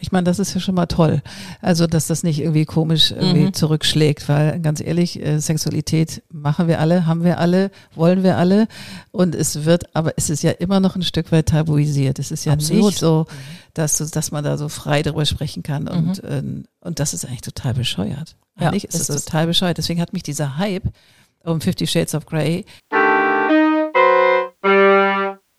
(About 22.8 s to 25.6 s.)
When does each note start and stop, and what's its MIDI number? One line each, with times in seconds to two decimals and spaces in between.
22.93 23.49 50
22.93 23.49 51
22.93 23.49 57
22.93 23.49 67
22.93 23.49 70
23.49 23.83 63
23.95 24.41 54
23.95 24.41 71
23.95 24.41 72
24.65 25.27 55